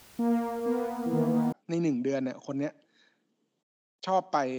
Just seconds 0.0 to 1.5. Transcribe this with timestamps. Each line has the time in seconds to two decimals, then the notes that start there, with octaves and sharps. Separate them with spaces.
0.19 A#3
0.59 A#3
0.66 B3
1.06 E3
1.13 D#3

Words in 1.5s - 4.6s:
ในหนึ่งเดือนเนี่ย คนเนี้ยชอบไป